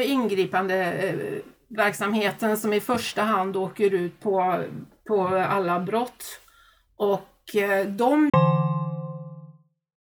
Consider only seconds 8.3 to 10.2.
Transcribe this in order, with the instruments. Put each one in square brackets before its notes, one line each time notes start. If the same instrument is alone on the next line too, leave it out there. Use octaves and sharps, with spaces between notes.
[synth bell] D3 E3 C5 C6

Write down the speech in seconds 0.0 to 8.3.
ingripande eh, verksamheten som i första hand åker ut på, på alla brott. Och eh, de